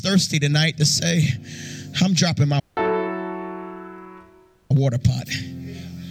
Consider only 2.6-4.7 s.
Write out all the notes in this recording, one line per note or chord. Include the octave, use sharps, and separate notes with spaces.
F#3 E4 F#4 A4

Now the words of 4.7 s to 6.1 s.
water pot.